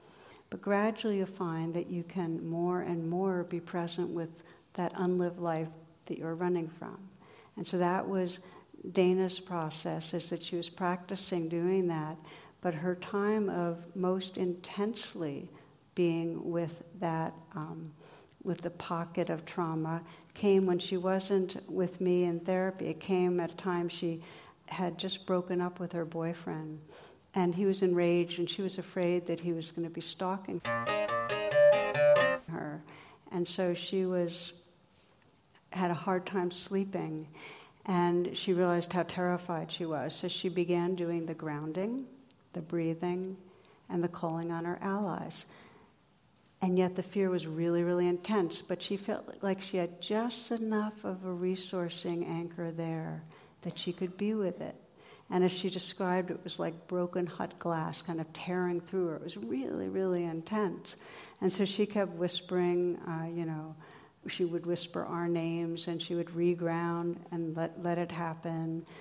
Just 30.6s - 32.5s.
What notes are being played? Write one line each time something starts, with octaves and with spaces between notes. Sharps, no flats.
A#2
G#3 D#4
A#2
G#3 D#4
D3
F3 G#3 C4
D3
F3 G#3 C4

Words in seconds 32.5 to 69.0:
her. And so she was had a hard time sleeping, and she realized how terrified she was. So she began doing the grounding, the breathing, and the calling on her allies. And yet the fear was really, really intense. But she felt like she had just enough of a resourcing anchor there that she could be with it. And as she described, it was like broken hot glass kind of tearing through her. It was really, really intense. And so she kept whispering, uh, you know, she would whisper our names and she would reground and let, let it happen.